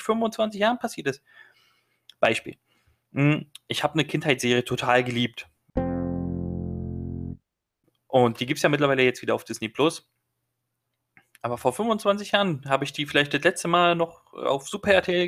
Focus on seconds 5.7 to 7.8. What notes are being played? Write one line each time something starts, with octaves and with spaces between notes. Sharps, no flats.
F1 F2 C4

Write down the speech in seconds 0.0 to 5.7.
25 Jahren passiert ist. Beispiel. Hm, ich habe eine Kindheitsserie total geliebt.